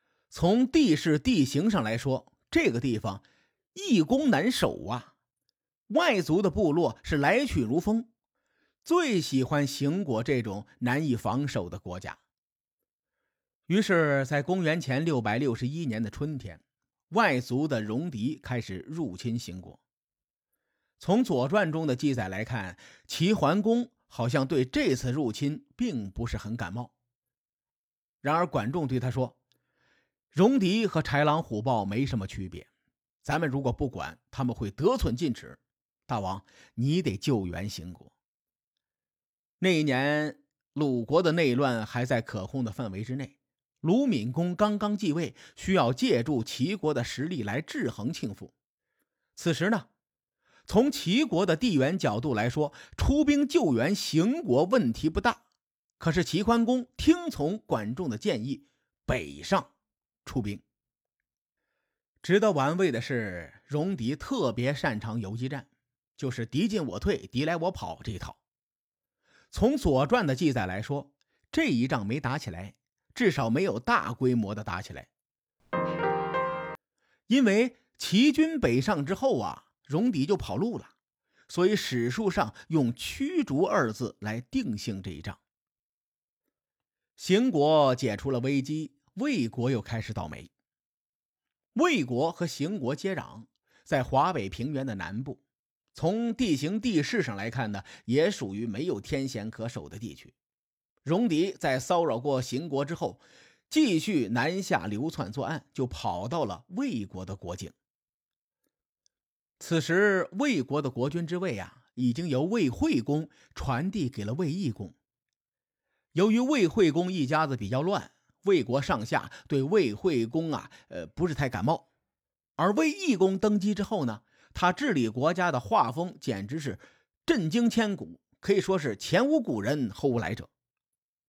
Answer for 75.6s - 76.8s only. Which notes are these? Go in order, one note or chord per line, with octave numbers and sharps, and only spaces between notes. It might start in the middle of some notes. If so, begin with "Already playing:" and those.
F2 D#3 C5
A#4
G4
C5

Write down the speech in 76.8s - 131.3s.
因为齐军北上之后啊，戎狄就跑路了，所以史书上用“驱逐”二字来定性这一仗。邢国解除了危机，魏国又开始倒霉。魏国和邢国接壤，在华北平原的南部。从地形地势上来看呢，也属于没有天险可守的地区。戎狄在骚扰过邢国之后，继续南下流窜作案，就跑到了魏国的国境。此时，魏国的国君之位啊，已经由魏惠公传递给了魏懿公。由于魏惠公一家子比较乱。魏国上下对魏惠公啊，呃，不是太感冒。而魏懿公登基之后呢，他治理国家的画风简直是震惊千古，可以说是前无古人后无来者。